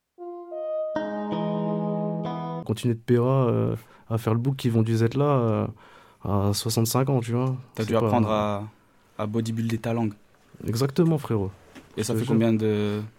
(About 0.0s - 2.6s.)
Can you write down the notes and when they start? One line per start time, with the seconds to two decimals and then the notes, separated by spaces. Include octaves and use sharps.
0.19 F4
0.52 D#5
0.96 G#3 D#4
1.32 E3 D#4
2.25 E3 B3